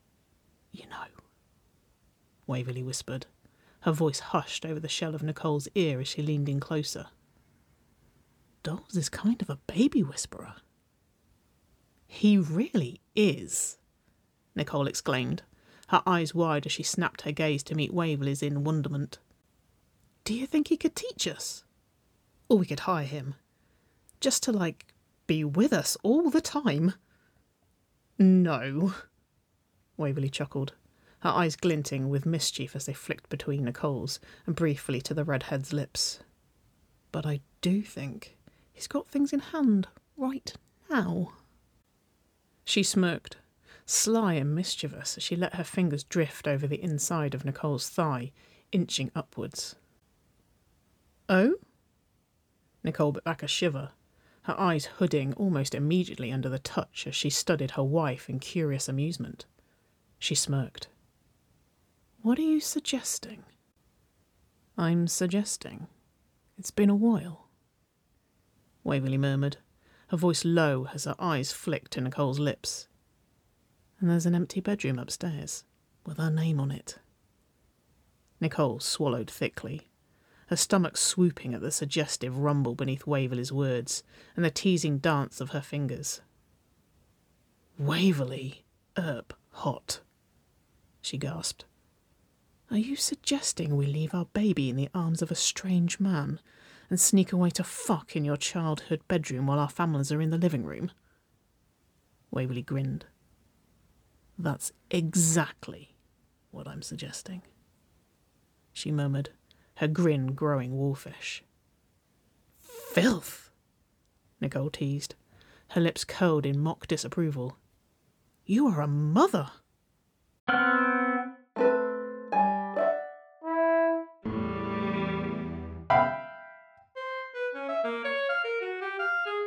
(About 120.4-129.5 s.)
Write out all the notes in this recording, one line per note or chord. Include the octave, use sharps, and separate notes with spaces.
B3 C4 F#5 F6
A3 C4 B4
G3 G#5
D5 E5 F#5
E4
E2 A2 G3 A3
E5 F5 G5 B5
C5
B4
C#4
E5
A#3
C#5
F5
A#4
F#4
G4
F5
G#4